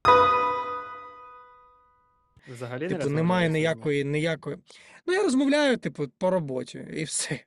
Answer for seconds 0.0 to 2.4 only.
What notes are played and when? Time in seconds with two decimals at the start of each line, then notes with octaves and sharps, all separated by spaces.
0.05 B4 D#6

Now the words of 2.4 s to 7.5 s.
Взагалі Типу, розмовляєш немає ніякої, ніякої. Ну, я розмовляю, типу, по роботі, і все.